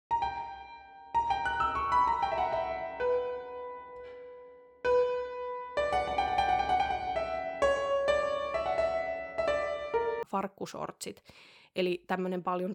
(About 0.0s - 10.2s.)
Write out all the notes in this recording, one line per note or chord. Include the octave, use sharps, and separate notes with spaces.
A#5
G5
A#5
G5
F#6
E6
C#6
B5
A#5
G5
E5
F#5
E5
B4
B4
D5
F#5
F#5
G5
F#5
G5
F#5
G5
F#5
G5
F#5
E5
C#5
D5
E5
F#5
E5
E5
D5
A#4